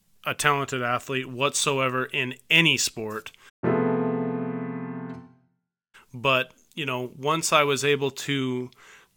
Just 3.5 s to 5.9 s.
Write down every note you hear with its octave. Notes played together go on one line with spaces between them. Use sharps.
C3 F3 A3 B3 G#4